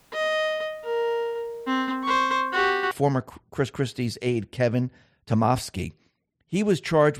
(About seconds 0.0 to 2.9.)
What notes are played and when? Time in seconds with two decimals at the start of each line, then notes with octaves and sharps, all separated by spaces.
0.13 D#5
0.84 A#4
1.67 C4
2.04 C5 C#6
2.52 F#4 G4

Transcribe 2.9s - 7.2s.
former Chris Christie's aide, Kevin Tomafsky, he was charged